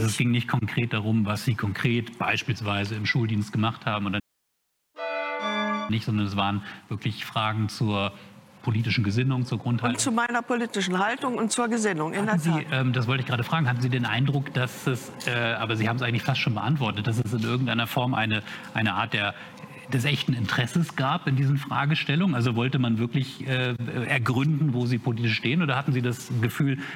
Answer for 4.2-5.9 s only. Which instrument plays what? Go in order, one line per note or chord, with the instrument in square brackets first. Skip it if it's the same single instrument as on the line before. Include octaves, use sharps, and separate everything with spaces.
[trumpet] D4 [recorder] B4 [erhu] E5
[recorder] G#3 [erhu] D6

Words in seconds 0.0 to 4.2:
Also es ging nicht konkret darum, was Sie konkret beispielsweise im Schuldienst gemacht haben oder